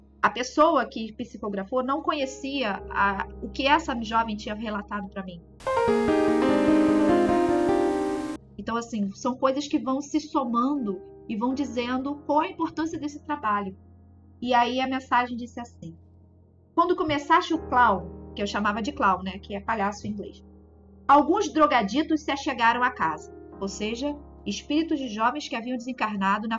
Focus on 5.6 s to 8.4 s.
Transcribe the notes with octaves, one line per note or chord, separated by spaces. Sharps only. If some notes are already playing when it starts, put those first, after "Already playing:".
C5
A#4
A#3 G#4
D#4 G4
A#3 D#4
C4
G#3 D4
D#4
G#3
D4
C4 F4
D#4 F4
D4 F4
G4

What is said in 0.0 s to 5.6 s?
a pessoa que psicografou não conhecia a, o que essa jovem tinha relatado para mim.